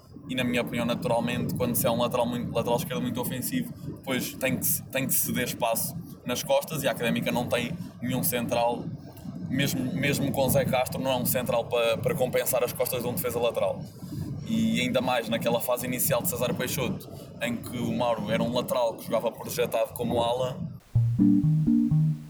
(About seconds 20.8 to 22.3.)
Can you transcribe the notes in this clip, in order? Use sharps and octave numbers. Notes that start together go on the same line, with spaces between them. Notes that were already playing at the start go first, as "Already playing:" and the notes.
A#2
G3 A#3 D4
D#3
A#3 D4
D#3